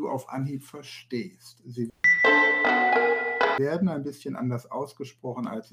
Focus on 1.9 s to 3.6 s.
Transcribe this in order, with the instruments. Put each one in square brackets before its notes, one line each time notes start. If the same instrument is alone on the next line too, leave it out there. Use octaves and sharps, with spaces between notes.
[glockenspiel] B6
[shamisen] D4 A4 C5
B3 D#4 F#4
A#4 G#5
G#3 B4